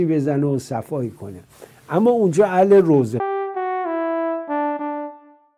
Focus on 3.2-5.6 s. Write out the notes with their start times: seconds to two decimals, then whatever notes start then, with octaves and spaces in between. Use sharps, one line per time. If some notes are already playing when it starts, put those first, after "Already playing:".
Already playing: G4
3.56 F#4
3.86 E4
4.49 D4
4.79 D4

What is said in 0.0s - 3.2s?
بزنه و صفایی کنه. اما اونجا اهل روزه